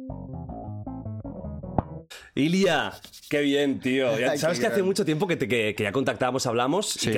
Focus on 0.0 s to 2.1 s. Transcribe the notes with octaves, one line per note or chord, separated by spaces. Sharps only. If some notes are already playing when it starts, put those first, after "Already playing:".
Already playing: C4
F#1
E2 C3
A1
G#2
A1 C4
G#2 A3
E1 C#4
F#3
D#2 C#3 G#3
E1 F#3
D#3
D#2 C#3
E3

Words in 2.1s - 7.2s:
Ilia, qué bien, tío. Ya sabes que hace mucho tiempo que, te- que- que ya contactábamos, hablamos y que